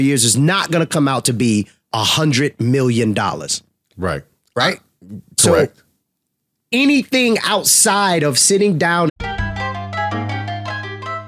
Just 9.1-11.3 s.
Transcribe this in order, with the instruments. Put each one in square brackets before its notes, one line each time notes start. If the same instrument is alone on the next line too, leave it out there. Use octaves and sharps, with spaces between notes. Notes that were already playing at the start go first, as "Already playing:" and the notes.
[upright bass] G#2 [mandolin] G4 A#4
[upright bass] G2 [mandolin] E4
[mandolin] G4 C5
F4
G#4 E5
[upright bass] G#2 [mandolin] A#3
[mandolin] C#4 G4
F4
C5 E5 G#5
G4
C5 E5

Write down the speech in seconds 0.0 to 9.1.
years is not going to come out to be a hundred million dollars, Right. right? Correct. So anything outside of sitting down